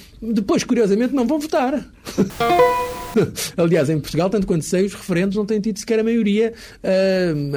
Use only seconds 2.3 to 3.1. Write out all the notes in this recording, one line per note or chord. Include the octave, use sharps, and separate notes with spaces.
A#3
F4
B4